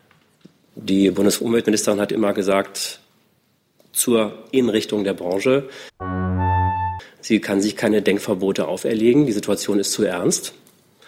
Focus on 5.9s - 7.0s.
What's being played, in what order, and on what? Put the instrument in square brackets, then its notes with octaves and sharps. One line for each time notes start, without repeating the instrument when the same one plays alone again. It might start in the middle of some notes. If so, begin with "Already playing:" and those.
[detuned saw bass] F#2 [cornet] F#4
[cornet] A5